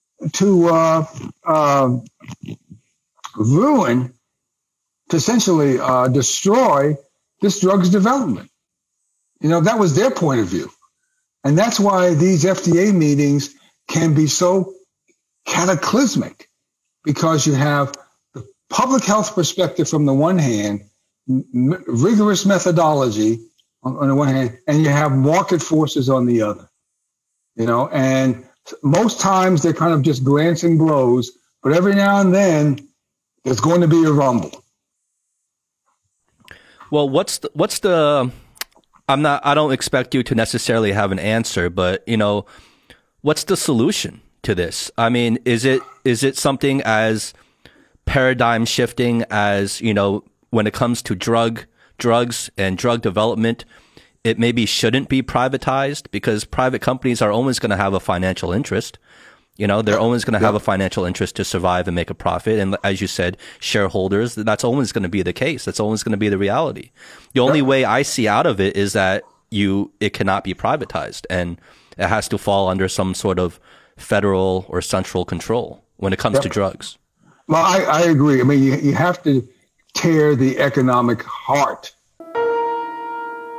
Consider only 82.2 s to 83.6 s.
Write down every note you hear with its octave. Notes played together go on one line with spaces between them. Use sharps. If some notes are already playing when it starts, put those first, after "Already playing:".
Already playing: E4
A#4